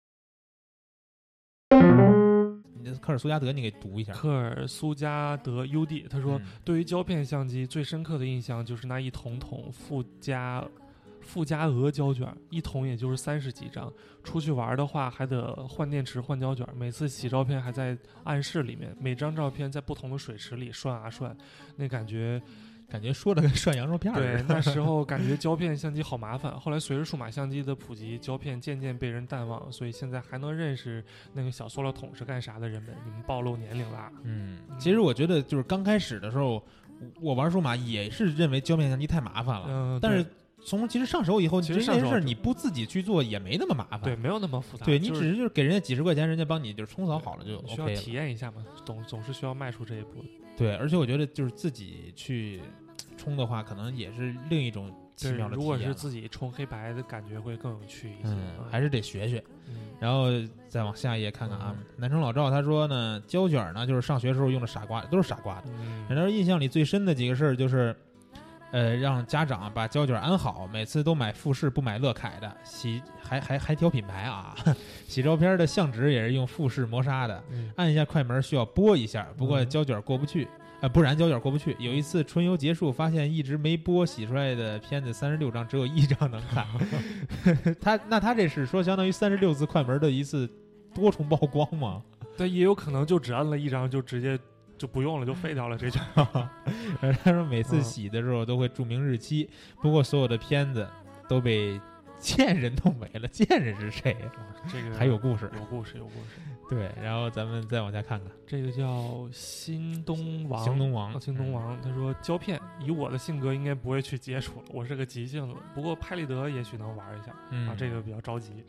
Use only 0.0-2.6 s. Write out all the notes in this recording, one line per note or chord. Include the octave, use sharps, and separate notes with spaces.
C4
F3
B2
G3
G#3